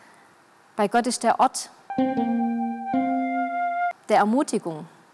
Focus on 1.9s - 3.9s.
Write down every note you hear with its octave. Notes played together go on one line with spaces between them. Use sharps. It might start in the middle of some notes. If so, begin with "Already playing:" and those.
Already playing: G5
C4
A#3
G5
C4 F5